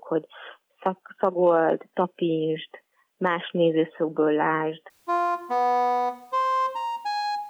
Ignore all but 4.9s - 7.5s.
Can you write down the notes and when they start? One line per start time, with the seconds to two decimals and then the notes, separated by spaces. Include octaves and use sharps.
5.08 F4
5.50 B3
6.32 C5
6.75 A#5
7.05 G#5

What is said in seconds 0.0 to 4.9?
hogy szak, szagold, tapítsd, más nézőszögből lásd.